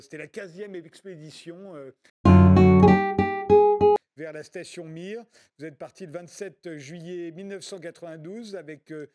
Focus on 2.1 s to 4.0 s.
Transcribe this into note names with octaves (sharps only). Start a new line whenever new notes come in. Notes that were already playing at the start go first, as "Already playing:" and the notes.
F#2 D3 F#3 F4
F#4
G#4
G4
G4
G#4
G#4